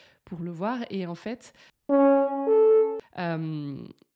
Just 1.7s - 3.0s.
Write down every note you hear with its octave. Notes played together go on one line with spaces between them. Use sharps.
C#4
A4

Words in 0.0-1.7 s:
le voir. Et en fait,